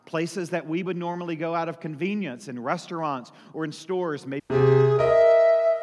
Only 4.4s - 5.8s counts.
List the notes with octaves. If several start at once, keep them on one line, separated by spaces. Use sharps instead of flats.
C3 G4 G#4
A#4 D#5 E5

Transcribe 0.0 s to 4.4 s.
Places that we would normally go out of convenience in restaurants or in stores may